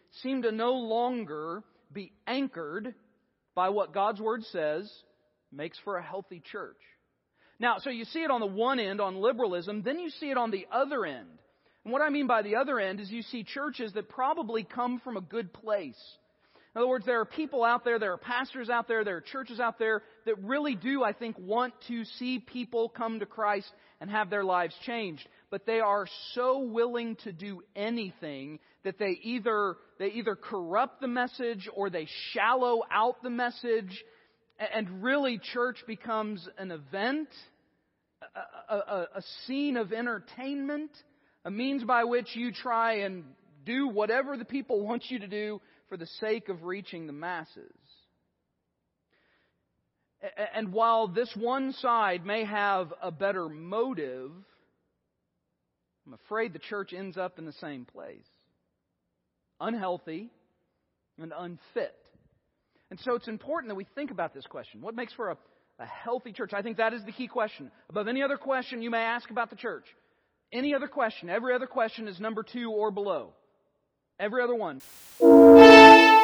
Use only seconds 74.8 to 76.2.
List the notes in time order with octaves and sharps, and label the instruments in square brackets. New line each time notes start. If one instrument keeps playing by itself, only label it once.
[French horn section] C#4 E4 A#4
[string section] A4 A5